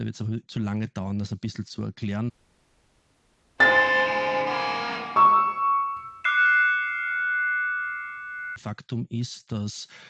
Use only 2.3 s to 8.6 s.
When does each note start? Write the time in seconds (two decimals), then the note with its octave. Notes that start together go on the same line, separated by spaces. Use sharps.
3.60 D3 G#4 C5 A6
4.47 A#3 B3 G#5
5.16 C#6 E6
6.24 D6 F6 F#6 C7 C#7 E7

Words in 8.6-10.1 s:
Faktum ist, dass,